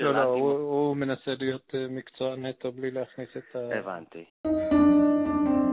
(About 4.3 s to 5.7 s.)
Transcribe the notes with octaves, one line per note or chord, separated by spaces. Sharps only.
D#4
D4
D4
C4